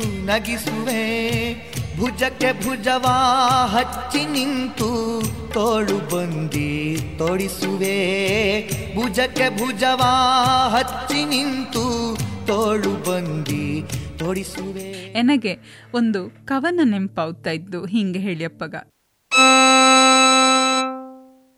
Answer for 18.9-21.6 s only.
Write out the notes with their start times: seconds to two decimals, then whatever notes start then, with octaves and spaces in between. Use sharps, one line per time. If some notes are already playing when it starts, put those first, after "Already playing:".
19.33 C4 E6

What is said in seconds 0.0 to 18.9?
ನಗಿಸುವೆ. ಭುಜಕ್ಕೆ ಭುಜವಾ ಹಚ್ಚಿ ನಿಂತು ತೋಳು ಬಂದಿ ತೊಡಿಸುವೆ. ಭುಜಕ್ಕೆ ಭುಜವಾ ಹಚ್ಚಿ ನಿಂತು ತೋಳು ಬಂದಿ ತೊಡಿಸುವೆ. ಎನಗೆ ಒಂದು ಕವನ ನೆಂಪಾವ್ತಾ ಇದ್ದು ಹಿಂಗೆ ಹೇಳಿಯಪ್ಪಗ